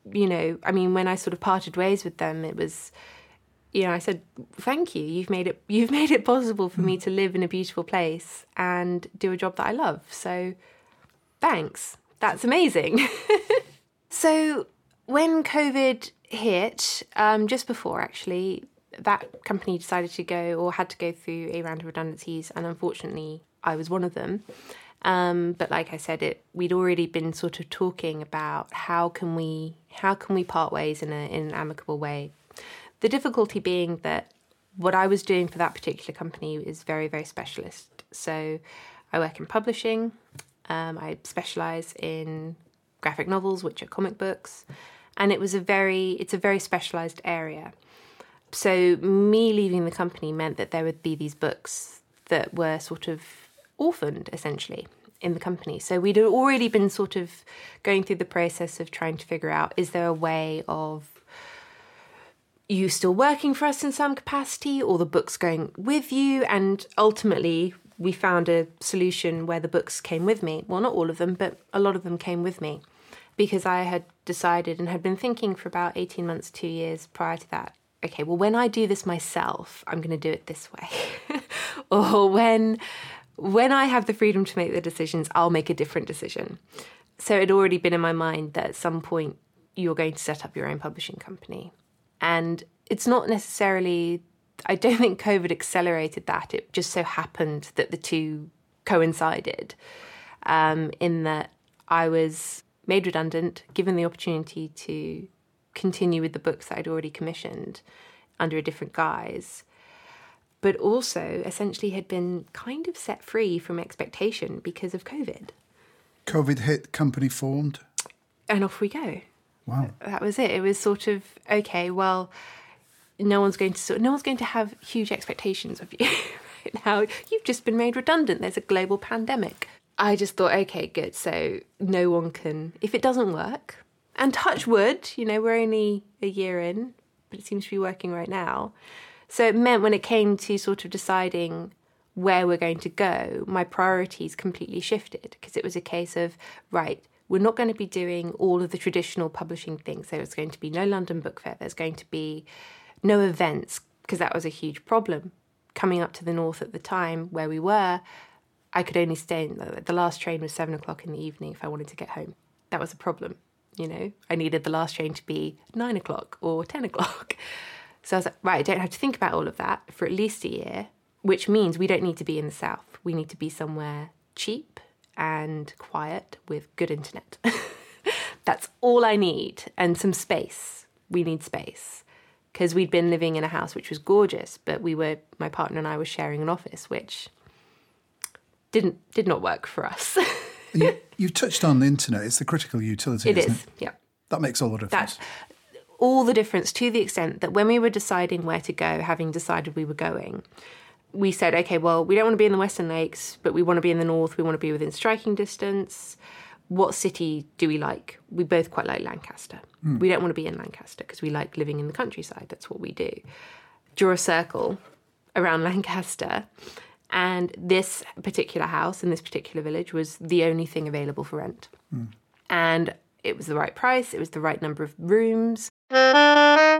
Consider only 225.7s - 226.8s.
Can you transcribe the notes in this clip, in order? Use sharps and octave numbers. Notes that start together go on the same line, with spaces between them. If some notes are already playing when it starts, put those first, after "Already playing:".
C4
D4
D4
D#4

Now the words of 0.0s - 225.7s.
you know, I mean, when I sort of parted ways with them, it was, you know, I said, "Thank you. You've made it. You've made it possible for me to live in a beautiful place and do a job that I love. So, thanks. That's amazing." so when COVID hit, um, just before actually, that company decided to go or had to go through a round of redundancies, and unfortunately, I was one of them. Um, but like I said, it we'd already been sort of talking about how can we how can we part ways in, a, in an amicable way. The difficulty being that what I was doing for that particular company is very very specialist. So I work in publishing. Um, I specialize in graphic novels, which are comic books, and it was a very it's a very specialized area. So me leaving the company meant that there would be these books that were sort of orphaned essentially in the company. So we'd already been sort of going through the process of trying to figure out is there a way of you still working for us in some capacity or the books going with you and ultimately we found a solution where the books came with me. Well, not all of them, but a lot of them came with me because I had decided and had been thinking for about 18 months, 2 years prior to that. Okay, well when I do this myself, I'm going to do it this way. or when when I have the freedom to make the decisions, I'll make a different decision. So it had already been in my mind that at some point you're going to set up your own publishing company. And it's not necessarily, I don't think COVID accelerated that. It just so happened that the two coincided um, in that I was made redundant, given the opportunity to continue with the books that I'd already commissioned under a different guise but also essentially had been kind of set free from expectation because of COVID. COVID hit, company formed. And off we go. Wow. That was it. It was sort of okay. Well, no one's going to sort. No one's going to have huge expectations of you right now. You've just been made redundant. There's a global pandemic. I just thought, okay, good. So no one can. If it doesn't work, and touch wood, you know, we're only a year in, but it seems to be working right now. So it meant when it came to sort of deciding where we're going to go, my priorities completely shifted because it was a case of, right, we're not going to be doing all of the traditional publishing things. There was going to be no London Book Fair, there's going to be no events because that was a huge problem. Coming up to the north at the time where we were, I could only stay, in, the last train was seven o'clock in the evening if I wanted to get home. That was a problem. You know, I needed the last train to be nine o'clock or 10 o'clock. So I was like, right, I don't have to think about all of that for at least a year, which means we don't need to be in the south. We need to be somewhere cheap and quiet with good internet. That's all I need and some space. We need space because we'd been living in a house which was gorgeous, but we were my partner and I were sharing an office which didn't did not work for us. you, you've touched on the internet. It's the critical utility. it isn't is, It? yeah. That makes all the difference. That all the difference to the extent that when we were deciding where to go, having decided we were going, we said, okay, well, we don't want to be in the Western Lakes, but we want to be in the north. We want to be within striking distance. What city do we like? We both quite like Lancaster. Hmm. We don't want to be in Lancaster because we like living in the countryside. That's what we do. Draw a circle around Lancaster. And this particular house in this particular village was the only thing available for rent. And it was the right price, it was the right number of rooms.